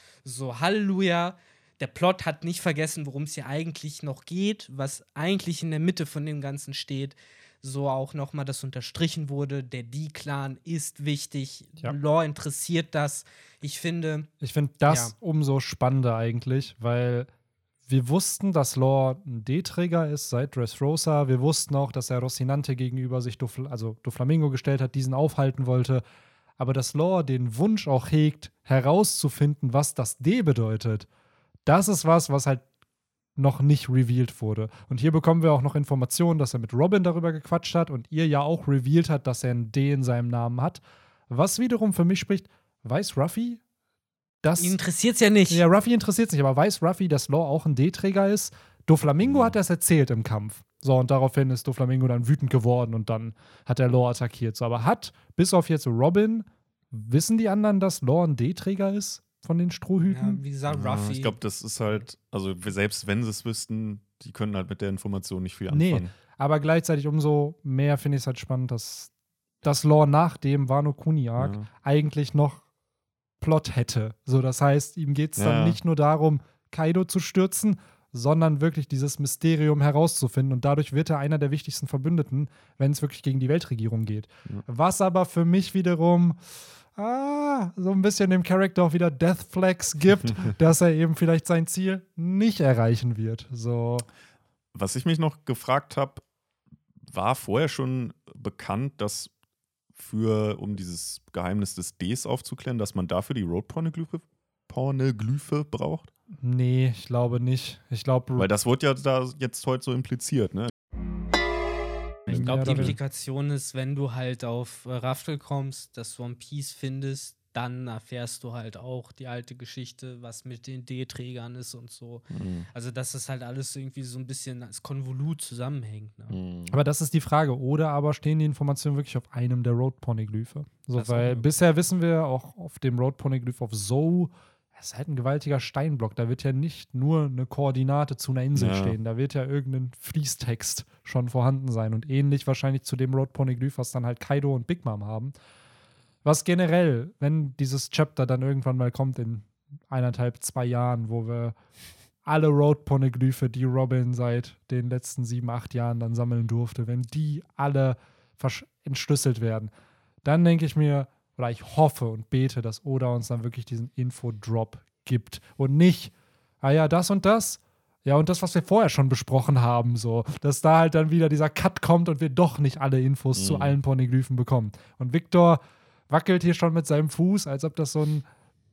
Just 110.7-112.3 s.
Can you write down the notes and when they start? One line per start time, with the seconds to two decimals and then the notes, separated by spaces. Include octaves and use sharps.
110.93 A1 F2 G#2
111.34 F4 G#4 D5 E5 B5